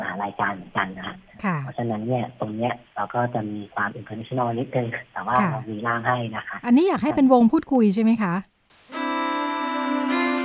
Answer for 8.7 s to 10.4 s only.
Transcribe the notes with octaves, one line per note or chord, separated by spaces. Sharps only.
C4 D4 E4
F4